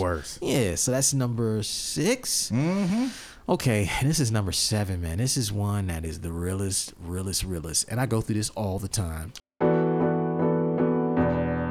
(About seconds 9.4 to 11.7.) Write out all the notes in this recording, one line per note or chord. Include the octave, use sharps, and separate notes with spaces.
E3 B3 F#4 A4 D5
E3 B3 F#4 A4 D5
E3 B3 F#4 A4 D5
E3 B3 F#4 A4 D5
E2 B2 B3 D4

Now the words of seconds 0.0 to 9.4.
them worse. Yeah, so that's number 6. Mm-hmm. Okay, and this is number 7, man. This is one that is the realest, realest, realest. And I go through this all the time.